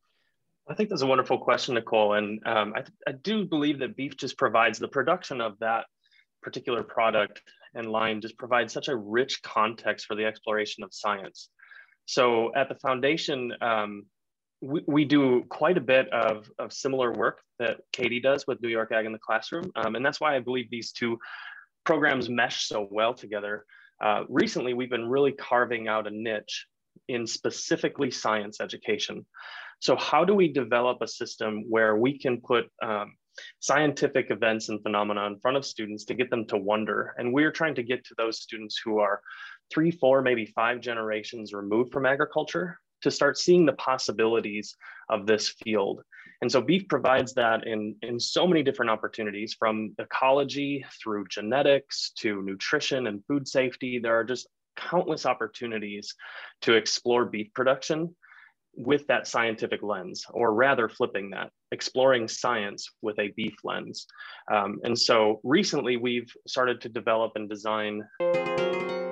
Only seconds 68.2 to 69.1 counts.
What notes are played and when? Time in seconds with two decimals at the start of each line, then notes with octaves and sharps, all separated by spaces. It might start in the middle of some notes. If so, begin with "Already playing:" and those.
Already playing: F3 C5
68.34 C4 G#4
68.46 G#4
68.58 F#3 A#4
68.73 G#4
68.80 C4
68.89 F#5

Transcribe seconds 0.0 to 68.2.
I think that's a wonderful question, Nicole. And um, I, I, do believe that beef just provides the production of that particular product and line just provides such a rich context for the exploration of science. So at the foundation, um, we, we do quite a bit of, of similar work that Katie does with New York Ag in the Classroom. Um, and that's why I believe these two programs mesh so well together. Uh, recently we've been really carving out a niche in specifically science education. So how do we develop a system where we can put um, scientific events and phenomena in front of students to get them to wonder? And we're trying to get to those students who are three, four, maybe five generations removed from agriculture to start seeing the possibilities of this field. And so beef provides that in, in so many different opportunities from ecology through genetics to nutrition and food safety. There are just countless opportunities to explore beef production with that scientific lens, or rather flipping that, exploring science with a beef lens. Um, and so recently we've started to develop and design